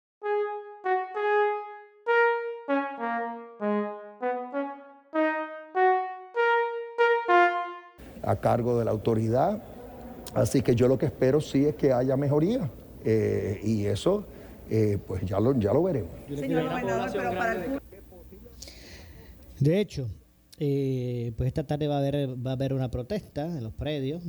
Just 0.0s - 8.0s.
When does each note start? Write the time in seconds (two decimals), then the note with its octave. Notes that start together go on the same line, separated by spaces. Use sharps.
0.24 G#4
0.85 F#4
1.15 G#4
2.07 A#4
2.69 C#4
3.00 A#3
3.61 G#3
4.22 B3
4.53 C#4
5.14 D#4
5.75 F#4
6.37 A#4
6.98 A#4
7.29 F4